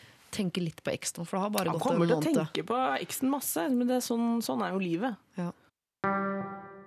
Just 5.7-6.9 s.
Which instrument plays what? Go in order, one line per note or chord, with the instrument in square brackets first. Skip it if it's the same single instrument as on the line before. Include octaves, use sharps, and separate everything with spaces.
[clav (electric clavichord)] G3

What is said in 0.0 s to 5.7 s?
tenke litt på eksen, for det har bare Han gått en kommer til å tenke på eksen masse, men det er sånn, sånn er jo livet.